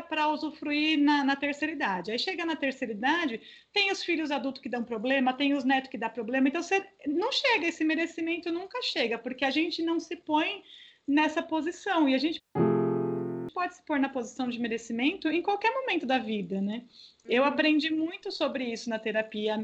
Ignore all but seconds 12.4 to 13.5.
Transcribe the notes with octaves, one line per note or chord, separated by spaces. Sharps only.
C3 F3 A3 G#4